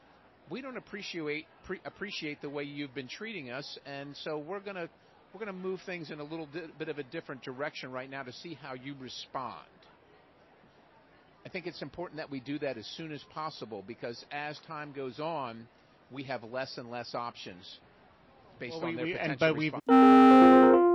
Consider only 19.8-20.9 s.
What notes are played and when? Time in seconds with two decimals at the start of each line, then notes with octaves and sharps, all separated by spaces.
19.89 C4 A#4
20.02 G#4
20.17 G#4
20.31 C5
20.42 F4
20.52 C5
20.63 A#4
20.74 F4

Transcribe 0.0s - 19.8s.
We don't appreciate pre- appreciate the way you've been treating us, and so we're to we're to move things in a little di- bit of a different direction right now to see how you respond. I think it's important that we do that as soon as possible because as time goes on, we have less and less options based well, on we, their we, potential and, But response.